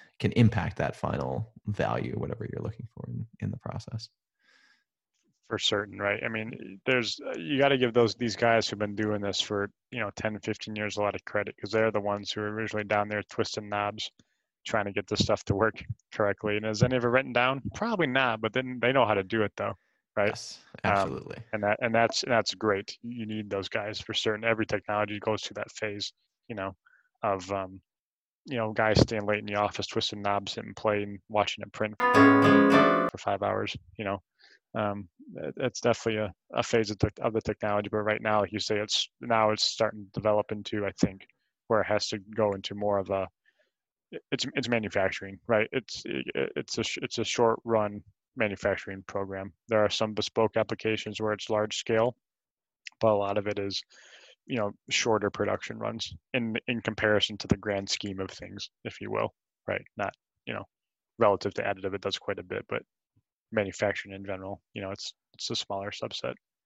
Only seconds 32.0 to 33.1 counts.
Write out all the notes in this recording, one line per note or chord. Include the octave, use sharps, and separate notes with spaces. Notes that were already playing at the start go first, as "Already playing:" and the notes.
Already playing: B3 F4
A2 G#3 C#4
F3 G#3 C#4
F3 A3 D4 F#4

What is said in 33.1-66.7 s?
for five hours, you know um, it's definitely a, a phase of, the, of the technology. But right now, like you say, it's now it's starting to develop into I think where it has to go into more of a it's it's manufacturing, right? It's it's a it's a short run manufacturing program. There are some bespoke applications where it's large scale, but a lot of it is you know shorter production runs in in comparison to the grand scheme of things, if you will, right? Not you know relative to additive, it does quite a bit, but manufacturing in general. You know, it's it's a smaller subset